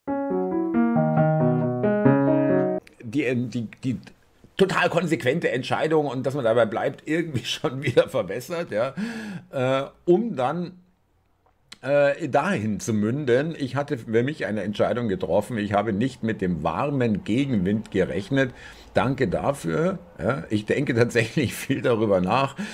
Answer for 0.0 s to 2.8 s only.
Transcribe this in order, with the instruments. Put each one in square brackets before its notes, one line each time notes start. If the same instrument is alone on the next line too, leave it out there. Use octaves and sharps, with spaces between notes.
[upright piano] C#4
F#3
E4
A#3
D#3
D#3
B2
B2
G#3
C#3
D#4
F#3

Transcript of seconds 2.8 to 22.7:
die, die, die total konsequente Entscheidung und dass man dabei bleibt, irgendwie schon wieder verbessert, ja, äh, um dann äh, dahin zu münden. Ich hatte für mich eine Entscheidung getroffen. Ich habe nicht mit dem warmen Gegenwind gerechnet. Danke dafür. Ja, ich denke tatsächlich viel darüber nach.